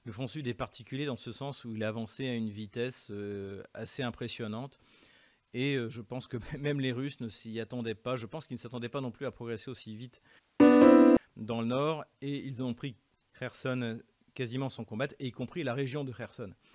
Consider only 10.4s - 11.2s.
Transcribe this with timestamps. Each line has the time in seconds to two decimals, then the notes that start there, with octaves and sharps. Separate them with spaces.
10.60 B3 D4
10.81 C4 E4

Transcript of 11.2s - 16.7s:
dans le nord. Et ils ont pris Kherson quasiment sans combattre, y compris la région de Kherson.